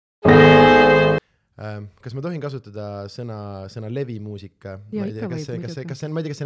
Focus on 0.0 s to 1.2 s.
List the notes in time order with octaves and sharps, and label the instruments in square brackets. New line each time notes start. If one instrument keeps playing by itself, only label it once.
[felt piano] G#1 B3 A#6 [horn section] G#4 [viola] A4 C5